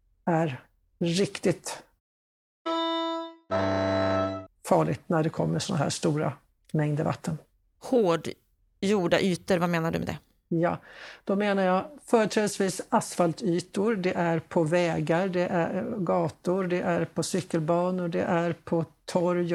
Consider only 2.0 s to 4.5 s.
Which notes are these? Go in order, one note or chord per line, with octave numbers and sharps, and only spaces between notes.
E4
G2 E5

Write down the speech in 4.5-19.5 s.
farligt när det kommer sådana här stora mängder vatten. Hårdgjorda ytor, vad menar du med det? Ja, då menar jag företrädesvis asfaltytor. Det är på vägar, det är gator, det är på cykelbanor, det är på torg